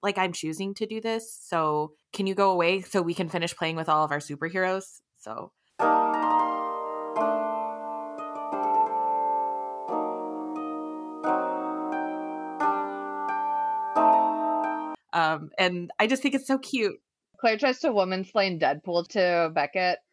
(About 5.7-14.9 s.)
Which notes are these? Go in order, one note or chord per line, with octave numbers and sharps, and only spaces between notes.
G3 A#3 D#4 A5
A#5
C6
A#5
C6
A3 D4 C6
D#5
D5
G3 D4 C5
A4
A4
C5
F#3 A#3 D#4 D5
D#5
F#3 C4 D#4 F#5
G5
G3 D4
G5
A3 C4 D#4 A5
A#5
G5